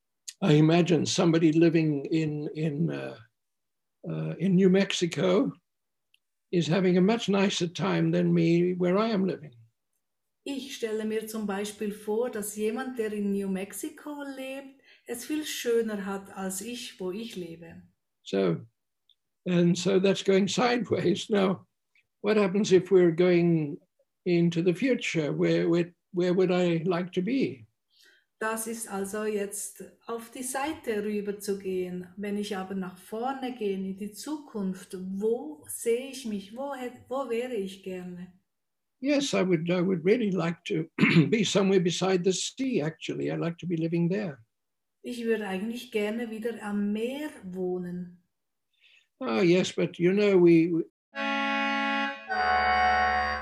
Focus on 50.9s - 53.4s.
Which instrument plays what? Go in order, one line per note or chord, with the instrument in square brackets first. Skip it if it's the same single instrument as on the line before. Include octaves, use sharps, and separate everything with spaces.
[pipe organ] A3 C#4 C#5
[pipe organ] D2 G6 A#6 [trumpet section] G#3 A3 F#5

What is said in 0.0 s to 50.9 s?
I imagine somebody living in in uh, uh, in New Mexico is having a much nicer time than me where I am living. Ich stelle mir zum Beispiel vor, dass jemand, der in New Mexico lebt, es viel schöner hat als ich, wo ich lebe. So, and so that's going sideways. Now, what happens if we're going into the future? Where where where would I like to be? Das ist also jetzt auf die Seite rüber zu gehen. Wenn ich aber nach vorne gehe in die Zukunft, wo sehe ich mich? Wo, wo wäre ich gerne? Yes, I would. I would really like to be somewhere beside the sea. Actually, I'd like to be living there. Ich würde eigentlich gerne wieder am Meer wohnen. Oh yes, but you know, we